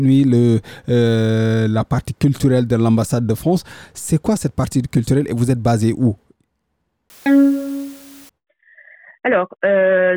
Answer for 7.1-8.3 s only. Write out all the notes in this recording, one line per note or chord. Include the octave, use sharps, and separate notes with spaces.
C#4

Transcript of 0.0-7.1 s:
nuit, le euh, la partie culturelle de l'ambassade de France. C'est quoi cette partie culturelle et vous êtes basé où?